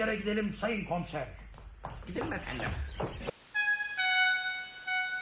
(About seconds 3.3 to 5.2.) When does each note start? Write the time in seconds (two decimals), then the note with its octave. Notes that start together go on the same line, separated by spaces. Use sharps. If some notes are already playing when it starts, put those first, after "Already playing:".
3.55 G#5
3.98 F#5
4.87 F#5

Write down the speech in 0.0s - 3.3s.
yere gidelim sayın komiser. Gidelim efendim.